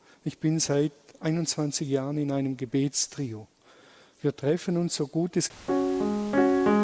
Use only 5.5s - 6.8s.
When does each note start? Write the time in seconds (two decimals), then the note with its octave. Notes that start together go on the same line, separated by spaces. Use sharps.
5.68 C#4 F#4
6.00 G#3
6.33 C#4 F#4
6.66 G#3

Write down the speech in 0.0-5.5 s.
Ich bin seit 21 Jahren in einem Gebetstrio. Wir treffen uns so gut es